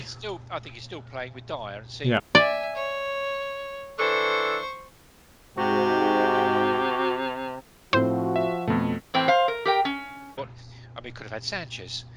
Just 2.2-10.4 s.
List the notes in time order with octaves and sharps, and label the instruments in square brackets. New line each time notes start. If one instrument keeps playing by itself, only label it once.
[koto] D5 [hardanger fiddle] E5 G#5
[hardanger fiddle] C#5
[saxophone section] E3 D4 A4 [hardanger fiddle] C5 C#6
[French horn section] G#2 [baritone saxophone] C3 [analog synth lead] F#4 [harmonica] G4
[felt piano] A2 C4 [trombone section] F3 F#4 [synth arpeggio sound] C5
[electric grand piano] E5
[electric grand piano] F2 A3 [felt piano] B2
[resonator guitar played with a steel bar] A2 E3 C4 G5
C5 F5
A#4
G4 A#4 G5
C#4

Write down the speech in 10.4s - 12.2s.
what. I mean, he could have had Sanchez.